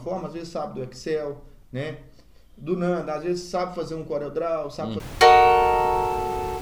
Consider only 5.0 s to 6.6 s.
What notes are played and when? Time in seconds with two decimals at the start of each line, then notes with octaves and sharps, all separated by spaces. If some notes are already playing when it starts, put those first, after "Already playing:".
5.21 F#4 A4 A#4 D#5